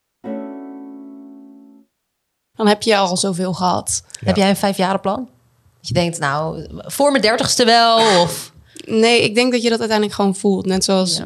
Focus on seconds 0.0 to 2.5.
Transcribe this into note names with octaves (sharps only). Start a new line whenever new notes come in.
A3 B3 C#4 D4 E4 F#4